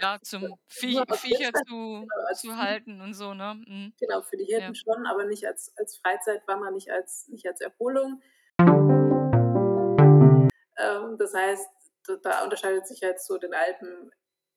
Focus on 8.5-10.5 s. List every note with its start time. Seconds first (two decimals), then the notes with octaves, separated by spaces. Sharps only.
8.59 F3
8.67 D3 G3
8.89 C4
9.11 C4
9.33 A#2 F4
9.55 G3
9.77 F4
9.98 D3 G4
10.21 C3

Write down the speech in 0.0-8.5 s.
Ja, zum Viech, Viecher zu, genau, zu halten und so. Ne? Mhm. Genau, für die Hirten ja. schon, aber nicht als, als Freizeitwanderer, nicht als, nicht als Erholung.